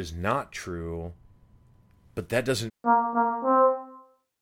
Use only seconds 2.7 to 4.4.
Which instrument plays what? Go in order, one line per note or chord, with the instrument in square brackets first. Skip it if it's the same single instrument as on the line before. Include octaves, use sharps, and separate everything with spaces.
[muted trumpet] A#3
A#3
C4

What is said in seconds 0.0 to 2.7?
is not true but that doesn't